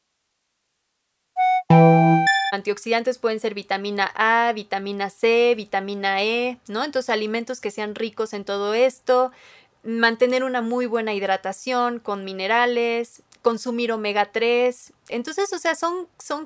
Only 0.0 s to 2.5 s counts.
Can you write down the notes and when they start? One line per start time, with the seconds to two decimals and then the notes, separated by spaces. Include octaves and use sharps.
1.37 F#5
1.70 E3 G5
2.27 A6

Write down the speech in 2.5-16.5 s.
antioxidantes pueden ser vitamina A, vitamina C, vitamina E, ¿no? Entonces alimentos que sean ricos en todo esto, mantener una muy buena hidratación con minerales, consumir omega 3. Entonces, o sea, son, son